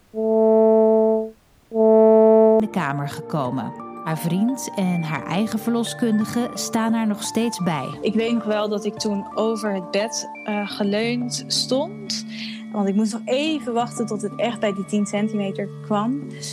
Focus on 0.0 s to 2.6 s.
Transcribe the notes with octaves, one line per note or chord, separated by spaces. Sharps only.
A3
A3